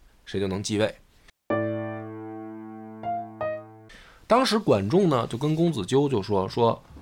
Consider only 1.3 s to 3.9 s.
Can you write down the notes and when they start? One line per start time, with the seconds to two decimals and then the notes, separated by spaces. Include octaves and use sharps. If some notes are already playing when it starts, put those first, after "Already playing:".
1.50 A2 D5
3.03 F5
3.41 D#5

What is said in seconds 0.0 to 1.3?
谁就能继位。